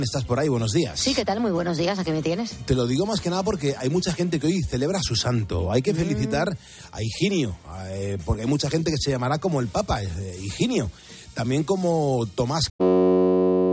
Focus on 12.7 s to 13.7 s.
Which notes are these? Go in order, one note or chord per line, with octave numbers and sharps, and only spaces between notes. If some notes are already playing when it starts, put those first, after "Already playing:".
F#2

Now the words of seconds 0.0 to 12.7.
estás por ahí, buenos días. Sí, ¿qué tal? Muy buenos días, ¿a qué me tienes? Te lo digo más que nada porque hay mucha gente que hoy celebra su santo. Hay que mm. felicitar a Higinio, eh, porque hay mucha gente que se llamará como el Papa, eh, Higinio también como Tomás